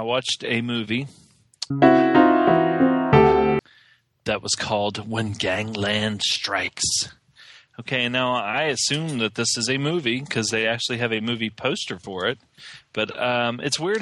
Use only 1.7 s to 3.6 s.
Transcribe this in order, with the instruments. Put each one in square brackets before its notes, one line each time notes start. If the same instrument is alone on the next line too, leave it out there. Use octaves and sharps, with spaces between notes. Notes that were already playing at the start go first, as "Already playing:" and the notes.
Already playing: [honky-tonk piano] C#3
[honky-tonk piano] C4 [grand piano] E4 F#4
[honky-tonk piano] C4 [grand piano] D#4 F4
[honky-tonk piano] E3 [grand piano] E4 F#4
[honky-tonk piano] C4
[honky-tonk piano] D2 [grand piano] G4 A4